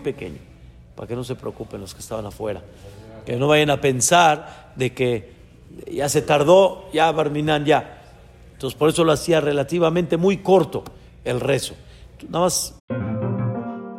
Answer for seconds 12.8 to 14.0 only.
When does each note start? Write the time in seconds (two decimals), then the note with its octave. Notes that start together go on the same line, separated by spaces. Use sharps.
12.90 A#2 C4
13.00 G2
13.06 A2
13.22 A#2 G3
13.38 A#2
13.55 A#3